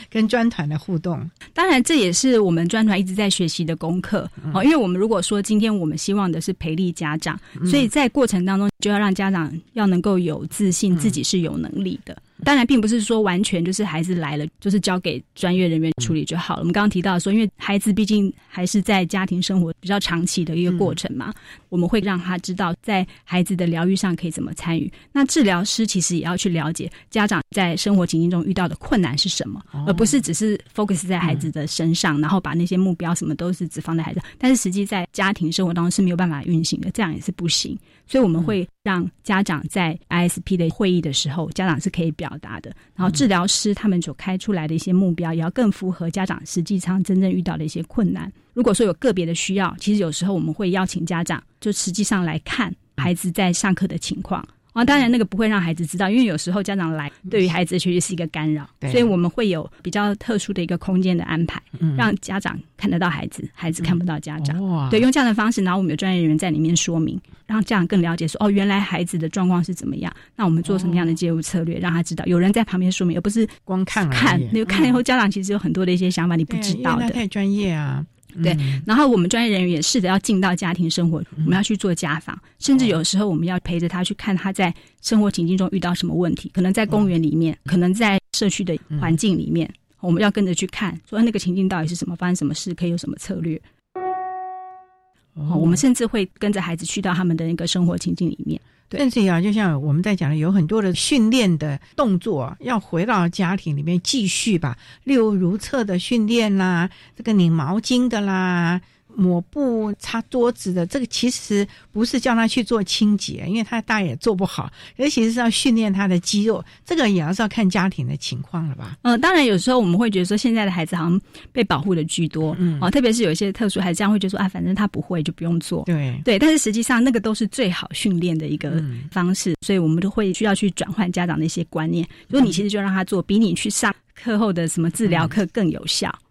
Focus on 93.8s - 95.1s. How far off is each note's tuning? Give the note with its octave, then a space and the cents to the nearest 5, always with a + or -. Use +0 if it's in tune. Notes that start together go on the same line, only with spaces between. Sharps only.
F#4 +10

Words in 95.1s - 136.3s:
我们甚至会跟着孩子去到他们的那个生活情境里面。甚至啊，就像我们在讲的，有很多的训练的动作要回到家庭里面继续吧，例如如厕的训练啦，这个拧毛巾的啦。抹布、擦桌子的这个，其实不是叫他去做清洁，因为他大也做不好，尤其是要训练他的肌肉，这个也要是要看家庭的情况了吧？嗯，当然有时候我们会觉得说，现在的孩子好像被保护的居多，嗯，哦，特别是有一些特殊孩子，这样会觉得说啊，反正他不会就不用做，对对，但是实际上那个都是最好训练的一个方式，所以我们都会需要去转换家长的一些观念，如果你其实就让他做，比你去上课后的什么治疗课更有效。